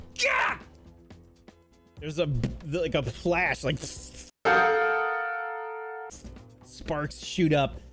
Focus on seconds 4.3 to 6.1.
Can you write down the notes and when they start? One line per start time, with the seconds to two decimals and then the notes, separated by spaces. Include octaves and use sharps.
4.45 A4 A#4 F5 F#5 D#6 G6